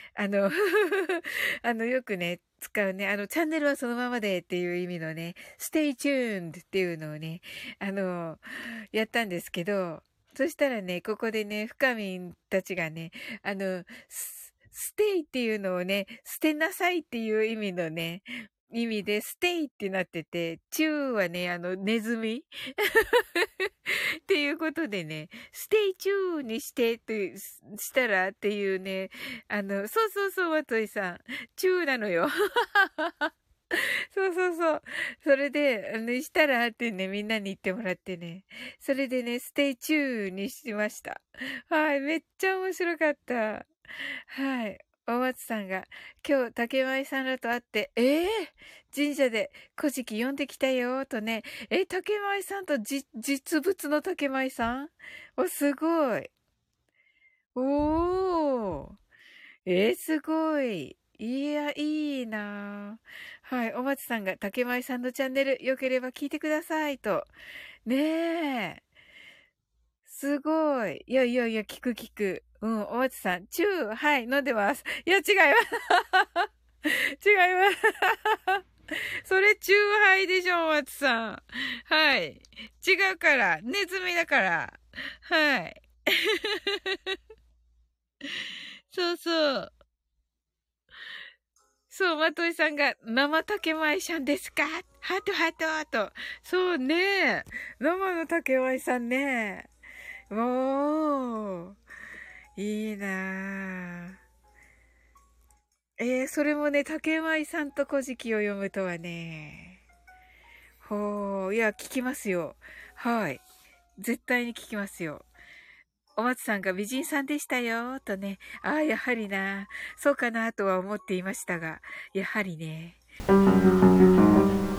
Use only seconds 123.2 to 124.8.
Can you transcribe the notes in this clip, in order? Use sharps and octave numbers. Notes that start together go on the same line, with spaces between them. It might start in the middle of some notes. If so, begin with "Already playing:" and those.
G3
F#2
F#3
F#2
F#3
G#2
G3